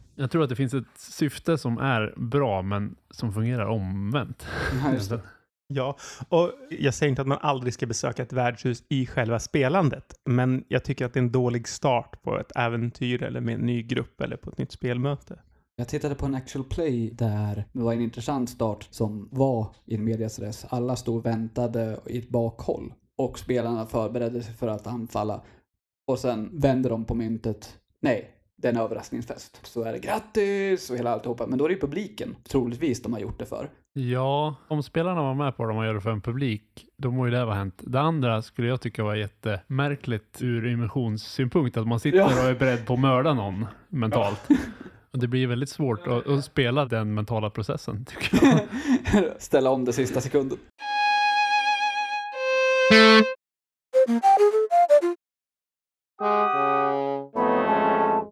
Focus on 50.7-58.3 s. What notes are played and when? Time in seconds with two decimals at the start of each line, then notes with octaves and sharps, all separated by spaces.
50.85 G#5
52.37 C5
52.91 A3
53.94 C5
54.07 A#3
54.23 G5
54.38 G#4
54.52 A4
54.71 F5
54.89 D5
55.02 F4
56.21 G#3 G4 F#5 D#6
56.55 C#3
57.36 A1 F2 A3 B3 D#4 C#5 B5
57.67 G#3 C#4 A5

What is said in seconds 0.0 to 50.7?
Jag tror att det finns ett syfte som är bra men som fungerar omvänt. Ja. Ja, och jag säger inte att man aldrig ska besöka ett värdshus i själva spelandet, men jag tycker att det är en dålig start på ett äventyr eller med en ny grupp eller på ett nytt spelmöte. Jag tittade på en actual play där det var en intressant start som var i en medias res. Alla stod och väntade i ett bakhåll och spelarna förberedde sig för att anfalla. Och sen vände de på myntet. Nej, det är en överraskningsfest. Så är det grattis och hela alltihopa. Men då är det ju publiken, troligtvis, de har gjort det för. Ja, om spelarna var med på det och gör det för en publik, då må ju det här vara hänt. Det andra skulle jag tycka var jättemärkligt ur immersionssynpunkt, att man sitter Ja. och är beredd på att mörda någon mentalt. Och det blir väldigt svårt att, att spela den mentala processen, tycker jag. Ställa om det sista sekunden.